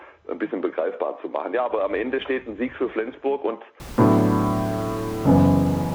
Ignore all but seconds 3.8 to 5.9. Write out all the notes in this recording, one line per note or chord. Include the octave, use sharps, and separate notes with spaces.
A2 F#3 B3 D4
F#1 F#2 C#3 E3 B3